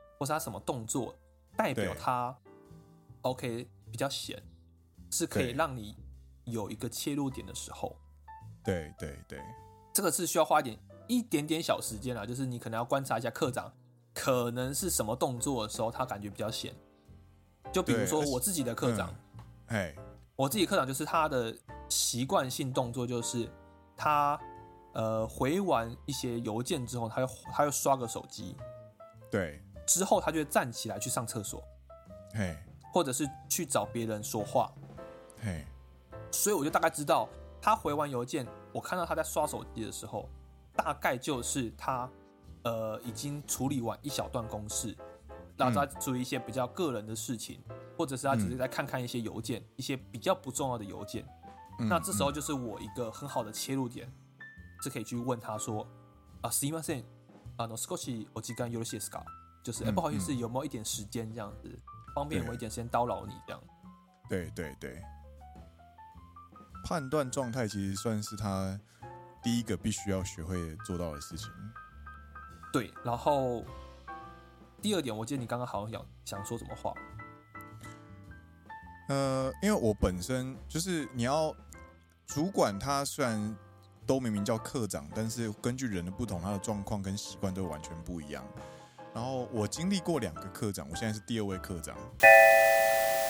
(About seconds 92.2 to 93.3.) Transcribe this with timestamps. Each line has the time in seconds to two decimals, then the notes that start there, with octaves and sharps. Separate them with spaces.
92.23 C#5 E5 G5 A6 B6 D#7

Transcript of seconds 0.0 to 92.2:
或是他什么动作代表他 OK 比较闲，是可以让你有一个切入点的时候。对对对，这个是需要花一点一点点小时间啊，就是你可能要观察一下课长可能是什么动作的时候，他感觉比较闲。就比如说我自己的课长，哎、嗯，我自己课长就是他的习惯性动作就是他呃回完一些邮件之后，他又他又刷个手机，对，之后他就会站起来去上厕所，嘿，或者是去找别人说话，嘿，所以我就大概知道他回完邮件，我看到他在刷手机的时候，大概就是他呃已经处理完一小段公事。然后他做一些比较个人的事情，嗯、或者是他只是在看看一些邮件，嗯、一些比较不重要的邮件。嗯、那这时候就是我一个很好的切入点，是可以去问他说：“啊，すみません，あの少しお时间よろしいですか？就是、嗯欸、不好意思，有没有一点时间这样子，方便有没有一点时间叨扰你这样？”对对对，判断状态其实算是他第一个必须要学会做到的事情。对，然后第二点，我记得你刚刚好像想想说什么话。呃，因为我本身就是你要主管，他虽然都明明叫课长，但是根据人的不同，他的状况跟习惯都完全不一样。然后我经历过两个课长，我现在是第二位课长，